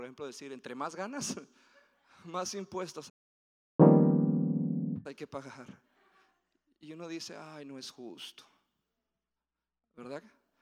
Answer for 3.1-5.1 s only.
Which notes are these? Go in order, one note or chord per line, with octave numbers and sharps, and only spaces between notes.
D#3 F3 G3 A#3 B3 C#4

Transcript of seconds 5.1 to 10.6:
hay que pagar. Y uno dice, ay, no es justo. ¿Verdad?